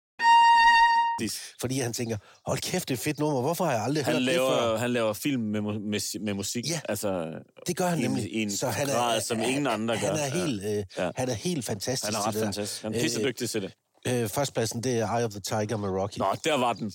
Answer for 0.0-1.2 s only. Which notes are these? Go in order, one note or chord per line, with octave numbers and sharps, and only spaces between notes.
A#5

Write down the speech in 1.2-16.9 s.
film, fordi han tænker, hold kæft, det er et fedt nummer, hvorfor har jeg aldrig Han hørt det laver, før? han laver film med, med, med musik. Ja, altså, Det gør han i en- nemlig. I en så han grad, som ingen andre gør. Han er helt, øh, Ja. han er helt fantastisk Han er ret det fantastisk. Han er pisse dygtig til det. Øh, førstpladsen, det er Eye of the Tiger med Rocky. Nå, der var den.